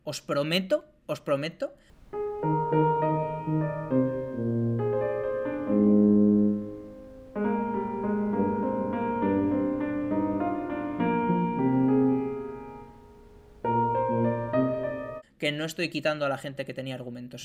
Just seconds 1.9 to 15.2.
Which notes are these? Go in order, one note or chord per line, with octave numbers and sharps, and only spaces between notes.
G#4
D#3 A#4
D#3 A#4
D#3 D#5
D#3
D5
C3 C5
A#2
G#4
C5
D5
C5
D4
G#2 C4
G#3
A#3
G3
G#3
G2 A#3
C4
G2
A#3
G2 D4
C4
D4
G2 D#4
F4
D4
F3 A#3
F3
C3 G4
G#4
A#2 A#4
C5
A#2
D5
C3 D#5
D5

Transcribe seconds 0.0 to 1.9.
Os prometo, os prometo